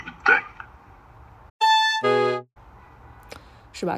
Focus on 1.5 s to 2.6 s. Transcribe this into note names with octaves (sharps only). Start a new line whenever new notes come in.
A5
B2 G#4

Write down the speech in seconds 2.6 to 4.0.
是吧？